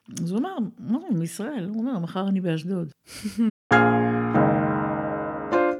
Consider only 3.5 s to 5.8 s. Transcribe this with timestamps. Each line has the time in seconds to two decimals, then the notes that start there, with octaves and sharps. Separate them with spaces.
3.71 A#1 A#2 G#4 F6 G#6 C7
4.34 F#1 C#2 D#3
5.52 D4 F4 C5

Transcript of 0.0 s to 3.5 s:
אז הוא אמר, מה, מישראל. הוא אומר, מחר אני באשדוד.